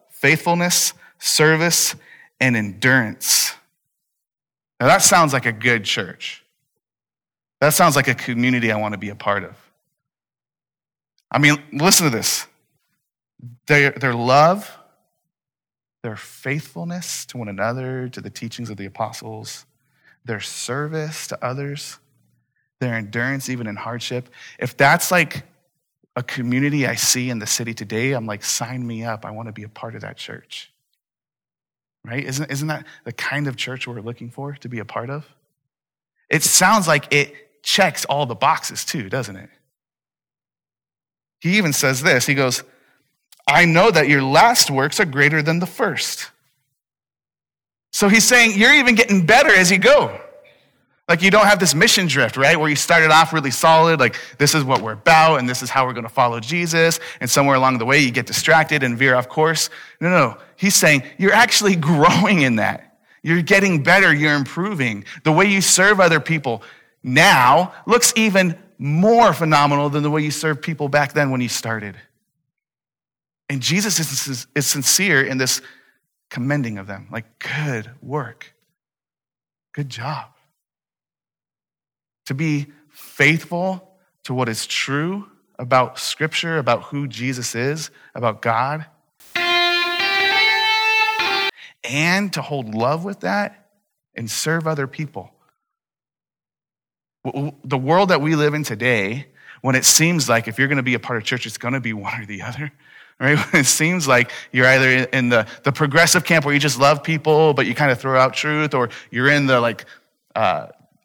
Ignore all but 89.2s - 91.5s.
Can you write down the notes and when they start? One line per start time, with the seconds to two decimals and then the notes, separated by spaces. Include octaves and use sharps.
89.36 F4
90.00 G4
90.20 G4
90.32 A4
91.20 F4
91.27 G4